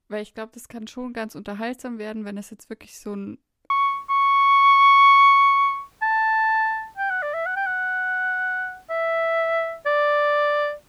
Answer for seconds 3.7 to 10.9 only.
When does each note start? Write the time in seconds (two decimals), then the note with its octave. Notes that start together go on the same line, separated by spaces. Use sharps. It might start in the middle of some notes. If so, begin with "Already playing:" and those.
Already playing: C#6
4.10 C#6
6.02 A5
6.98 G5
7.11 F#5
7.22 D5
7.34 E5
7.46 F#5
7.56 G5
7.66 F#5
8.90 E5
9.86 D5